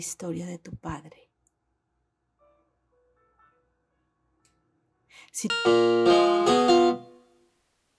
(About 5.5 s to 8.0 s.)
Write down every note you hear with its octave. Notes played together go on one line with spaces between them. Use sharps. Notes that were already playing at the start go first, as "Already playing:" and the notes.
Already playing: A#4
A#2
F3 G#3
B2 G#4
F4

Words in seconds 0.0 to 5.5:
historia de tu padre? Si